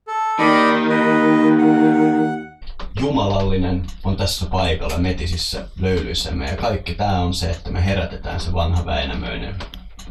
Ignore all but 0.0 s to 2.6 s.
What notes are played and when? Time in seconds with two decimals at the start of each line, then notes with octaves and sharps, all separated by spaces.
0.07 A4
0.39 D#2 D#3 D5 D#5 B5
0.89 B4 D#5
1.58 F#5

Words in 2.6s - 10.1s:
jumalallinen on tässä paikalla metisissä löylyissämme ja kaikki tämä on se, että me herätetään se vanha Väinämöinen